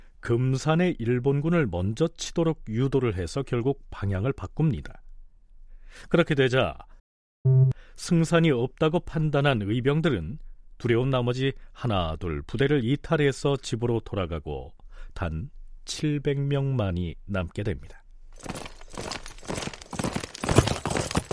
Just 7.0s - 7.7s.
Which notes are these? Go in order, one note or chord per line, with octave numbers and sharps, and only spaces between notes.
C3